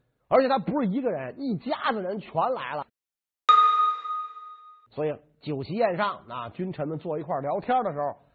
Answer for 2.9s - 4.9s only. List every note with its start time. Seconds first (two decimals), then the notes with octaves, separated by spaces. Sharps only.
3.49 D#6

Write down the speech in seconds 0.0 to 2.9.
而且他不是一个人，一家子人全来了。